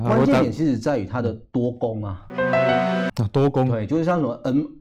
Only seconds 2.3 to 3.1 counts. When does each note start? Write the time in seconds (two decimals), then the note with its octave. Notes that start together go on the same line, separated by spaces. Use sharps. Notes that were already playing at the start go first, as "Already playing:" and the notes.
Already playing: C3 F#3 B3
2.38 C5
2.53 E5
2.69 F#5